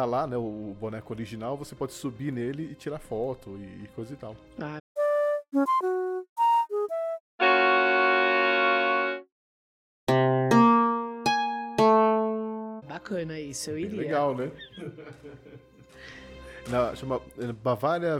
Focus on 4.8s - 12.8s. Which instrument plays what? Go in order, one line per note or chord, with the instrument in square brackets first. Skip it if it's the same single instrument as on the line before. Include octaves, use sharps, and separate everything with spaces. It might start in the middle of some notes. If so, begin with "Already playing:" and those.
[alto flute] D5
C#4
C6
F#4
A#5
G#4
E5
[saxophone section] A#3 C#4 F4 F#4
[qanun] C3
A#3
G#5
A3